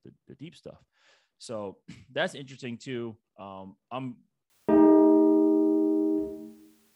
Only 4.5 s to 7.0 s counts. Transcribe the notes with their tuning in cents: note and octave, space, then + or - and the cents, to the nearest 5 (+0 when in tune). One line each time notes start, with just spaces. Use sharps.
A3 +0 D#4 +15 G4 +40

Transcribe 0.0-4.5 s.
the, the deep stuff. So that's interesting too. Um, I'm